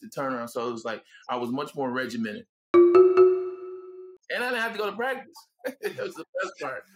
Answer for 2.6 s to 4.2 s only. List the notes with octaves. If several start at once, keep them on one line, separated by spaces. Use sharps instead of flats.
F4
F#4
F#4